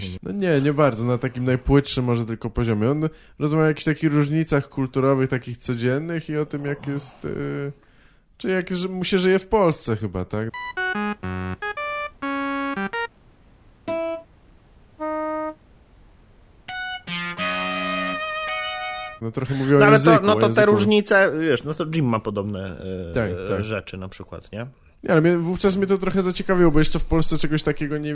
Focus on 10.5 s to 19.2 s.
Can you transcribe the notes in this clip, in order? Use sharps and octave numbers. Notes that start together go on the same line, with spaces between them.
B5
F#4
G#3
F#2
G#4
D5
C#4
G3
A#4
E4
D#4
F#5
F3
F#2 D#5
F#5